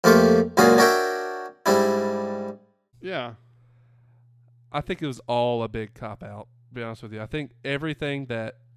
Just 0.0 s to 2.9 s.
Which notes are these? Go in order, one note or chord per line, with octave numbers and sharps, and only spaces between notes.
F2 A3 A#3 F4 G4 C#6
C#2 F#2 A#2 F#4 G#4 F5
D4 F#4 A#4 C#5 E5 G5
G#2 G3 D4 E4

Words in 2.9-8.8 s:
Yeah. I think it was all a big cop out. Be honest with you, I think everything that